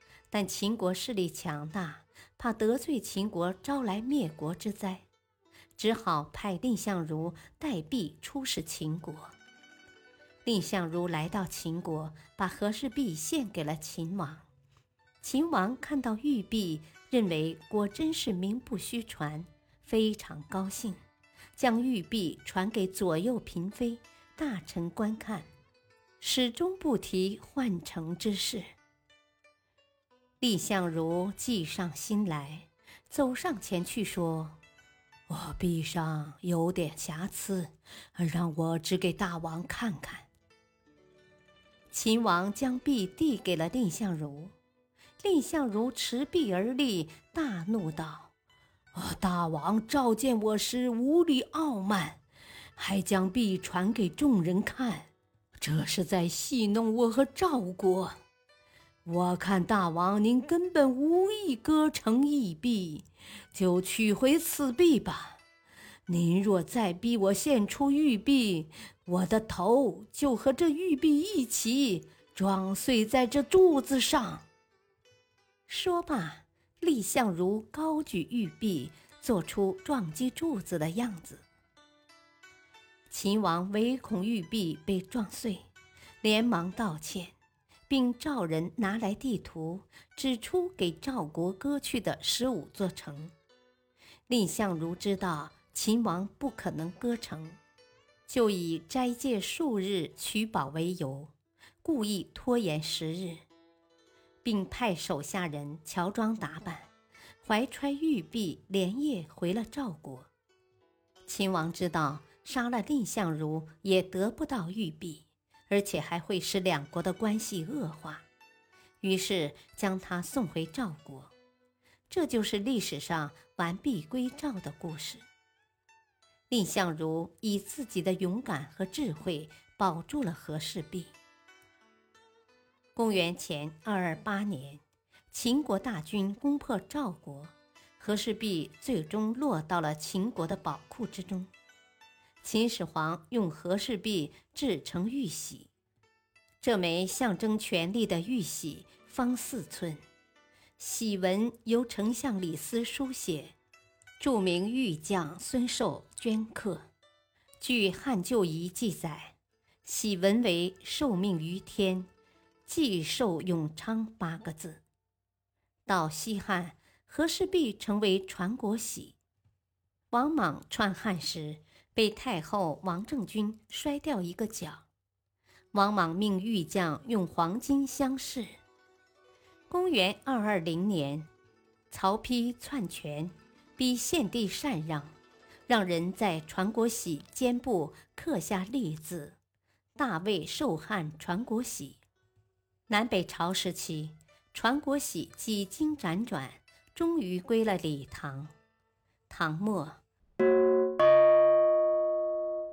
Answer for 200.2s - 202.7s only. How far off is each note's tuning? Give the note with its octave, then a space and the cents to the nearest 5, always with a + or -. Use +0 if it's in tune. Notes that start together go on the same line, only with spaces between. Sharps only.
A#3 -25 F#4 +10 C#5 -40
F4 +0 D#5 +0 C#6 +0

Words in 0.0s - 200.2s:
但秦国势力强大，怕得罪秦国招来灭国之灾。只好派蔺相如带璧出使秦国。蔺相如来到秦国，把和氏璧献给了秦王。秦王看到玉璧，认为果真是名不虚传，非常高兴，将玉璧传给左右嫔妃、大臣观看，始终不提换城之事。蔺相如计上心来，走上前去说。我臂上有点瑕疵，让我指给大王看看。秦王将璧递给了蔺相如，蔺相如持璧而立，大怒道：“大王召见我时无礼傲慢，还将璧传给众人看，这是在戏弄我和赵国。”我看大王您根本无意割成一璧，就取回此璧吧。您若再逼我献出玉璧，我的头就和这玉璧一起撞碎在这柱子上。说罢，蔺相如高举玉璧，做出撞击柱子的样子。秦王唯恐玉璧被撞碎，连忙道歉。并召人拿来地图，指出给赵国割去的十五座城。蔺相如知道秦王不可能割城，就以斋戒数日取宝为由，故意拖延时日，并派手下人乔装打扮，怀揣玉璧，连夜回了赵国。秦王知道杀了蔺相如也得不到玉璧。而且还会使两国的关系恶化，于是将他送回赵国。这就是历史上完璧归赵的故事。蔺相如以自己的勇敢和智慧保住了和氏璧。公元前二二八年，秦国大军攻破赵国，和氏璧最终落到了秦国的宝库之中。秦始皇用和氏璧制成玉玺，这枚象征权力的玉玺方四寸，玺文由丞相李斯书写，著名玉匠孙寿镌刻。据《汉旧仪》记载，玺文为“受命于天，既寿永昌”八个字。到西汉，和氏璧成为传国玺。王莽篡汉时。被太后王政君摔掉一个角，王莽命玉匠用黄金镶饰。公元二二零年，曹丕篡权，逼献帝禅让，让人在传国玺肩部刻下立字“大魏受汉传国玺”。南北朝时期，传国玺几经辗转，终于归了李唐。唐末，